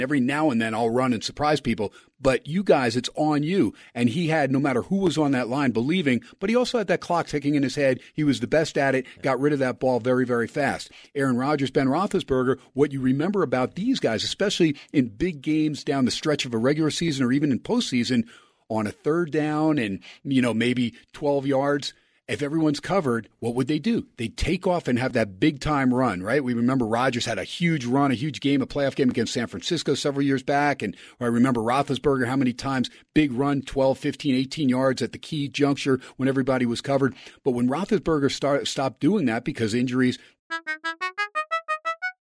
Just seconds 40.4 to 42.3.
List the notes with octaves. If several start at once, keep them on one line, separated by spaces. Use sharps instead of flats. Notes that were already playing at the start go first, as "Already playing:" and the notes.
E4
D#4
E4
F#4
G#4
D#5
E5
D#5
E5
F#5